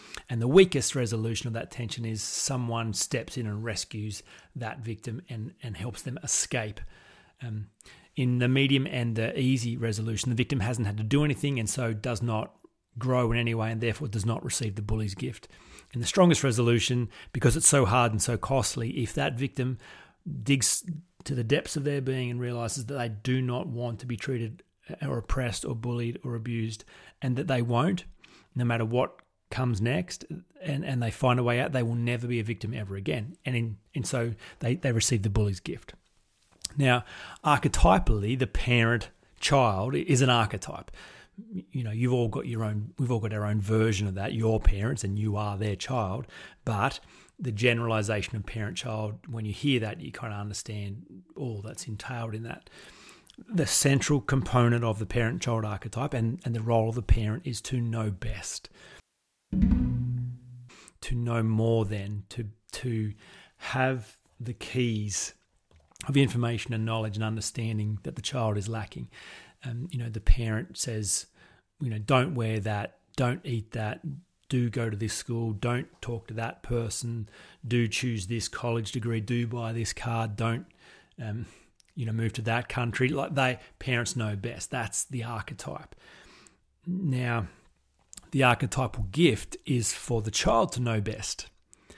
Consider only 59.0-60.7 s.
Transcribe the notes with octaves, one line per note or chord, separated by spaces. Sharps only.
F#3
A#3
B3
B2